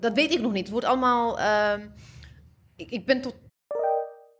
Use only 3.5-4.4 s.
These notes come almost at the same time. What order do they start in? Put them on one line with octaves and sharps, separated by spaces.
D5 A#4 D#5 G5